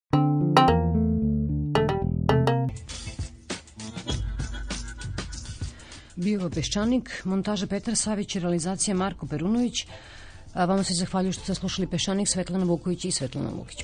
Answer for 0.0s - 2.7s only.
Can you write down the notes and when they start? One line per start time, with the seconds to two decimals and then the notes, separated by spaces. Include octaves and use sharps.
0.13 D3 C4
0.41 F3
0.57 C4
0.68 E2 A#3
0.95 A3
1.22 D2
1.49 D3
1.75 E1 A3
1.89 G3
2.02 E1
2.29 C3 A3
2.47 A#3